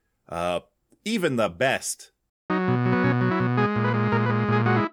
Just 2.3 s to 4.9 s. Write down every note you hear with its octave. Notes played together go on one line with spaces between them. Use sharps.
F#3 D#4
B2
F#3
B3
B2 C#4
F#3
E4
B2
G#3 G#4
A#2
B4
G#3
A#2 A#4
B4
G#3
A#2 G#4
G#3 F#4
E4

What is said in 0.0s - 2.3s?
uh, even the best,